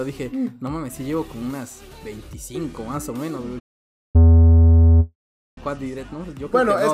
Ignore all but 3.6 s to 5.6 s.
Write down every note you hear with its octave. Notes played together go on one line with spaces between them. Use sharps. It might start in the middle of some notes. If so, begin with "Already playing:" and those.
E2